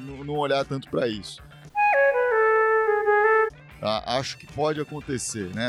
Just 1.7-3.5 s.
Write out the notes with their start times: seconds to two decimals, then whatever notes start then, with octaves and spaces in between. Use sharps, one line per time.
1.75 G#5
1.93 C#5
2.13 B4
2.31 A4
2.87 G#4
3.05 G#4
3.24 A4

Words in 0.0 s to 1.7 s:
não olhar tanto para isso.